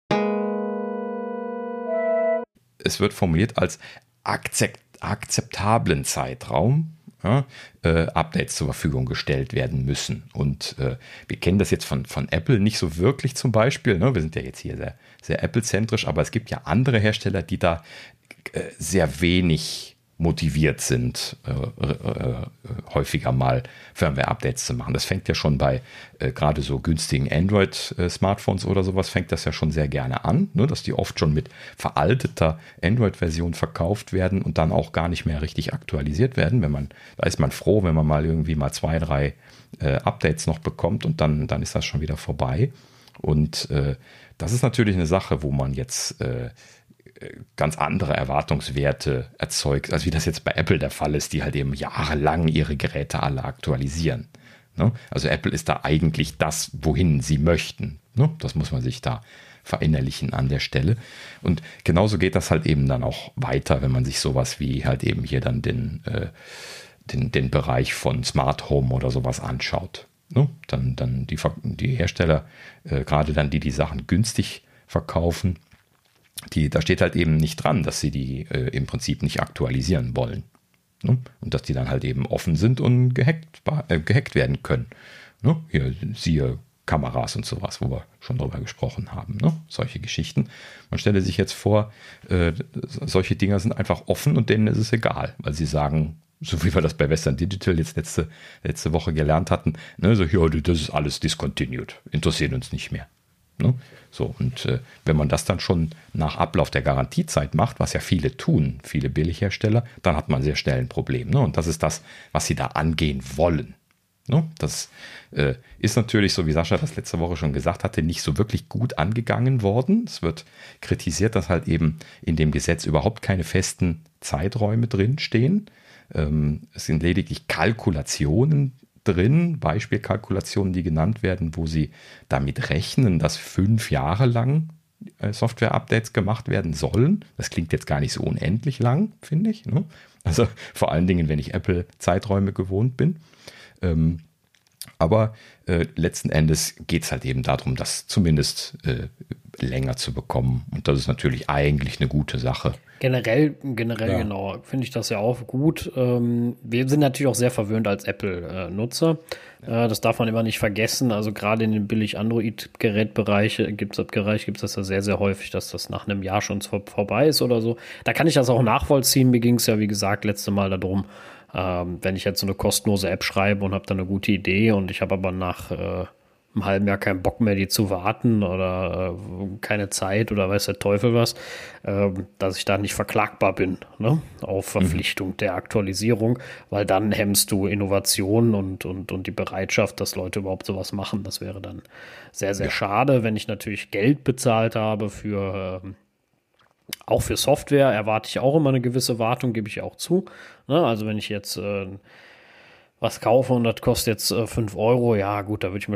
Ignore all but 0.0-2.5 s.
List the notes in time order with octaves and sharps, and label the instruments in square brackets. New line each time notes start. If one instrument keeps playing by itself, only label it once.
[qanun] G#3 [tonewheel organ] A#3 B4
[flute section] E5